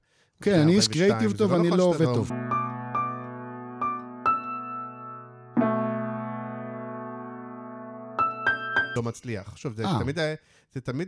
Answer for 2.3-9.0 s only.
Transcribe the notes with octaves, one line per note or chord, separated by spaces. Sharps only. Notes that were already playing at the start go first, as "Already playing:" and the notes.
Already playing: B2 A3
D6
D6
D6
E6
B2 A3
E6
G6
G6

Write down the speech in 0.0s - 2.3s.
כן, אני איש קריאיטיב זה טוב, לא אני לא עובד טוב.